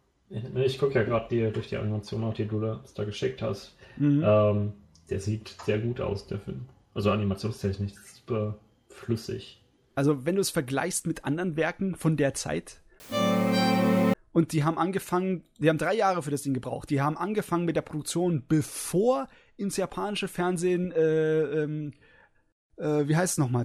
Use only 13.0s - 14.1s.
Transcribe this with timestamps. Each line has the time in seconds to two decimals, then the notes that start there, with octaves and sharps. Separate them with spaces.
13.12 A2 F#3 C4 D5
13.52 G5